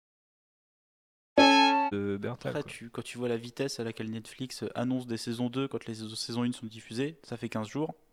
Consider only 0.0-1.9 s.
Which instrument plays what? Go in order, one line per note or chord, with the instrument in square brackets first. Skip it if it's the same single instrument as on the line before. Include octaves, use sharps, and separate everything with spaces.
[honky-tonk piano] C#4 [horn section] A4 G#5 [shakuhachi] A5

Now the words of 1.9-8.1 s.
de Bertal. Après, tu, quand tu vois la vitesse à laquelle Netflix annonce des saisons 2 quand les saisons 1 sont diffusées, ça fait 15 jours.